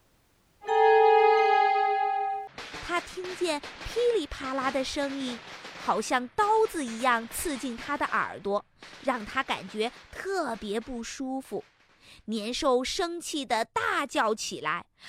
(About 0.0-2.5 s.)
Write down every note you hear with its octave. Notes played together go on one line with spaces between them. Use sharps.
G#4 A4 G5 A#5
G5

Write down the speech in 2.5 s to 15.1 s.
他听见噼里啪啦的声音。好像刀子一样刺进他的耳朵，让他感觉特别不舒服。年兽生气地大叫起来